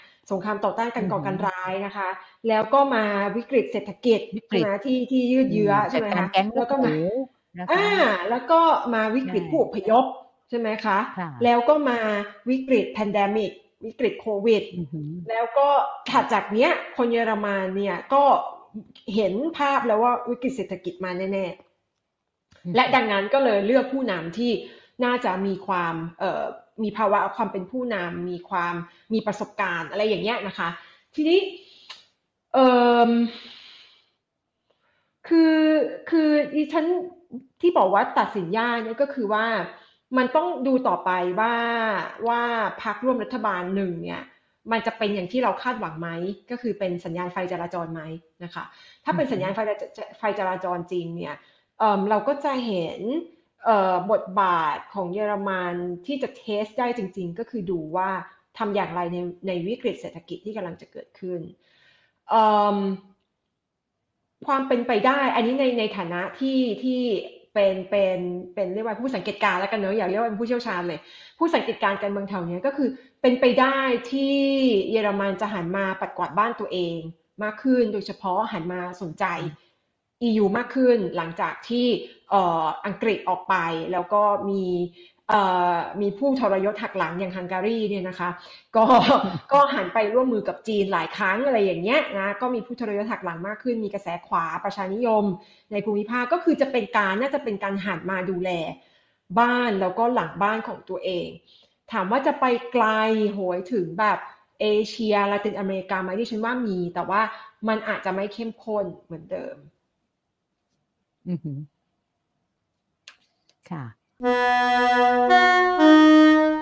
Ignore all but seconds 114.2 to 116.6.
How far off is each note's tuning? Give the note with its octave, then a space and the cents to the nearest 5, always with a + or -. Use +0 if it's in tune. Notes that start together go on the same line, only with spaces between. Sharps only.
B3 -5
F#4 -35
D#4 -10